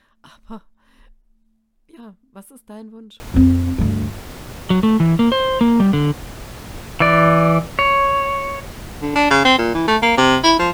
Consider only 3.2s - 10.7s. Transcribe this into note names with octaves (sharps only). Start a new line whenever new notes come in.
F2 C4
D2 G2
F#3
A3
E3
A#3
C5
A#3
G3
D3
E3 D5
C#5
D3
D4
C#3
C4
A#2
E3
A3
A#3
C3
E4
F3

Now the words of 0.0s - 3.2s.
aber ja, was ist dein Wunsch?